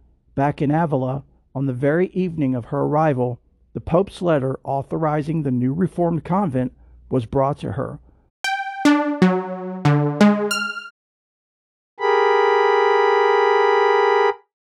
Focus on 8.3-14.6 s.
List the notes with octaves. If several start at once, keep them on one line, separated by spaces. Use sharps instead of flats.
G5
D4
F#3
D3
G#3
F6
G4 G#4 A#4 B5